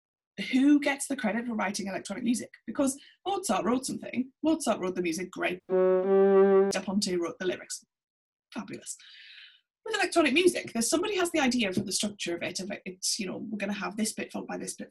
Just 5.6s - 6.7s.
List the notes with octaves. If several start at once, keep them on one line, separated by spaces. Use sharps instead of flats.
F#3
G3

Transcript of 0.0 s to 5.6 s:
who gets the credit for writing electronic music? Because Mozart wrote something. Mozart wrote the music, great.